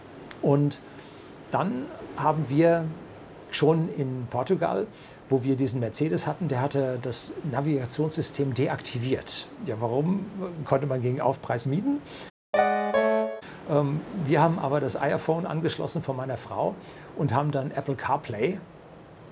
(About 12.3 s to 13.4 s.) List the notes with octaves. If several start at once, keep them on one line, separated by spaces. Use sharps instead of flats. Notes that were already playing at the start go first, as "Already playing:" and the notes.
G#3 D5 D#5 F#5
A3 C#5